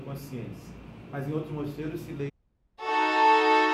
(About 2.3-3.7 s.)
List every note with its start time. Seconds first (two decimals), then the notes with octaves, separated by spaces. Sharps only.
2.82 D#4 F#4 A4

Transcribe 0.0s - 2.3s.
de consciência. Mas em outros mosteiros se lê